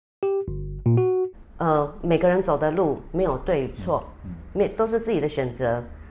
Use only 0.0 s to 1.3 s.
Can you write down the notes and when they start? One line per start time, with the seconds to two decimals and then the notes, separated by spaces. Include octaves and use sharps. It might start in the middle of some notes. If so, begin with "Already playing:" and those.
0.23 G4
0.48 G1
0.86 A#2
0.97 F#4